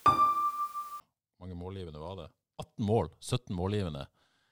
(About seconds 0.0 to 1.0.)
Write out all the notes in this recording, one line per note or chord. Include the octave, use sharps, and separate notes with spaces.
D6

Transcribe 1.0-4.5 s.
Hvor mange målgivende var det? 18 mål. 17 målgivende